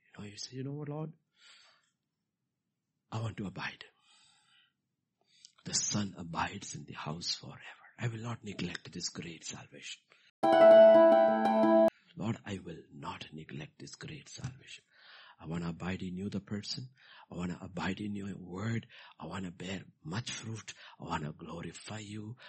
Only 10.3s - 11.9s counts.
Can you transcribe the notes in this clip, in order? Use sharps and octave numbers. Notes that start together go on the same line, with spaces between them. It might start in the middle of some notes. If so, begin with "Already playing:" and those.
E4 G5
F#5
A3 E5
F#5
A3
E4
E4 G5
A3
A3 G5
E4